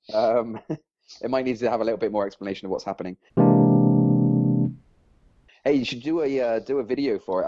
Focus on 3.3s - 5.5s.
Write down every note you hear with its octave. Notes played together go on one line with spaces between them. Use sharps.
C3 E3 G#3 A#3 C4 D4